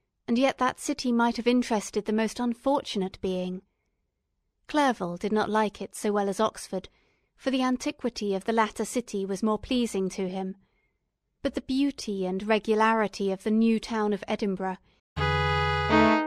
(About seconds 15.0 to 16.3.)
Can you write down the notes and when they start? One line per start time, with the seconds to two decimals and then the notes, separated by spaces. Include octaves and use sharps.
15.17 E2 D3 G#4 B4
15.90 A3 D#4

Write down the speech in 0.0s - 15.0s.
and yet that city might have interested the most unfortunate being. Clerval did not like it so well as Oxford, for the antiquity of the latter city was more pleasing to him; but the beauty and regularity of the new town of Edinburgh,